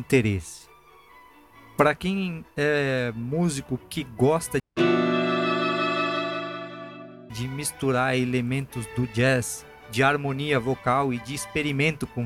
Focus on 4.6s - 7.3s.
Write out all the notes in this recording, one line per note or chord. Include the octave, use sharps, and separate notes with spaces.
B2 F3 D4 E5 F#5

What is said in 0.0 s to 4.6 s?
interesse. Para quem é músico que gosta